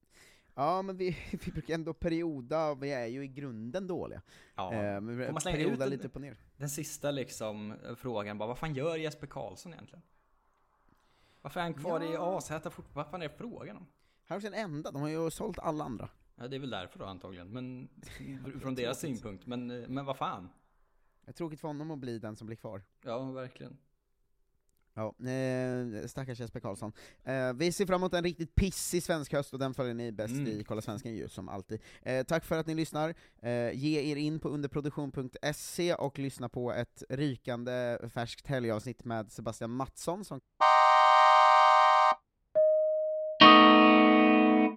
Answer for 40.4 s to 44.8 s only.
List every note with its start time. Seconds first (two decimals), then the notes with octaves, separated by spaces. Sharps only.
40.61 D#5 F#5 G5 A#5 C6 D6
42.55 D#5
43.41 A3 B3 D#4 C#6 D#6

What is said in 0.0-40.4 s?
Ja, men vi, vi brukar ändå perioda, vi är ju i grunden dåliga. Ja. Eh, Får man slänga ut perioda en- lite upp och ner. Den sista liksom eh, frågan bara, vad fan gör Jesper Karlsson egentligen? Varför är han kvar i AZ? Vad fan är det frågan om? Han är också den enda, de har ju sålt alla andra. Ja, det är väl därför då antagligen, men från deras synpunkt. Men, eh, men vad fan? Det är tråkigt för honom att bli den som blir kvar. Ja, verkligen. Ja, eh, stackars Jesper Karlsson. Eh, vi ser fram emot en riktigt pissig svensk höst, och den följer ni bäst Mm. i Kolla Svensken ju, som alltid. Eh, tack för att ni lyssnar. Eh, ge er in på underproduktion.se och lyssna på ett rykande färskt helgavsnitt med Sebastian Mattsson som